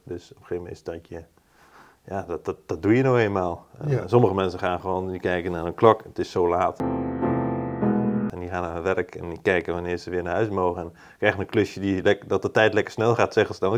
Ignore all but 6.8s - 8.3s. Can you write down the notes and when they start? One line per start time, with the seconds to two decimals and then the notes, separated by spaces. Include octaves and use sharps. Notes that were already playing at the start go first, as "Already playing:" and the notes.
Already playing: E2 C3 F3 A3 C4
7.22 E2 C3 F3 A3 C4
7.81 C2 B2 G#3 B3
8.02 A3